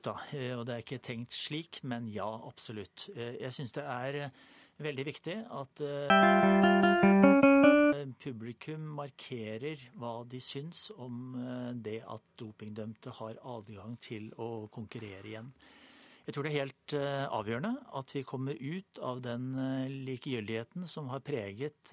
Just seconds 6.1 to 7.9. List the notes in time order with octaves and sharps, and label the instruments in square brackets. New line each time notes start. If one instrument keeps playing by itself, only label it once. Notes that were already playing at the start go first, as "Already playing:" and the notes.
Already playing: [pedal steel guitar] G3 E5 G5
F4
G3
F4
F4
G3
C#4
C#4
D4